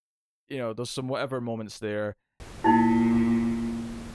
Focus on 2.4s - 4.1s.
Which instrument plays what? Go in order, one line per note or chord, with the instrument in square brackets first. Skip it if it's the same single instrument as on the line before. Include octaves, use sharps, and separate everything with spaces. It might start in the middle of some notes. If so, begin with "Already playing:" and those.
[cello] A#2 [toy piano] D#4 E4